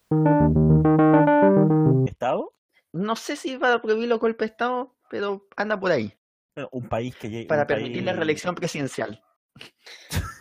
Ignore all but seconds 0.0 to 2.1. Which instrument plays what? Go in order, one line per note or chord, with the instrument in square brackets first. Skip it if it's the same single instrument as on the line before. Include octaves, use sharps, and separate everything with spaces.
[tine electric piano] D#3
D4
D#2
D#2
D#3
D#3
D#3
D4
D4
G3
D#3
D#3
C3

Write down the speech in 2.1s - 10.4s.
de Estado. no sé si va a prohibir los golpes de Estado, pero anda por ahí, Bueno, un país que para permitir la reelección presidencial.